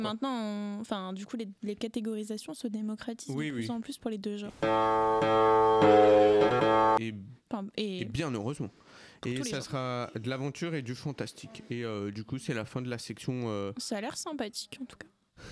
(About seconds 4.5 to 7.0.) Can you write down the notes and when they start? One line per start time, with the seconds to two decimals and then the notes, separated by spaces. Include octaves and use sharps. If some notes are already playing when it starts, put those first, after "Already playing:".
4.62 A2
5.22 A2
5.82 G#2
6.41 A2
6.51 B2
6.61 A2